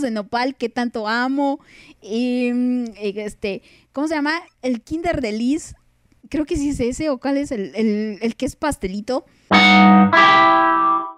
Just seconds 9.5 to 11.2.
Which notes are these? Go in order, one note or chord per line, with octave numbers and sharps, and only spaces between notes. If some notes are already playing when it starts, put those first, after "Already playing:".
G2 D#4 F#5
E4 G4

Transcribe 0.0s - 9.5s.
de nopal que tanto amo. Mm, eh, este, ¿cómo se llama? El Kinder de Liz. Creo que sí es ese, o cuál es el, el- el que es pastelito.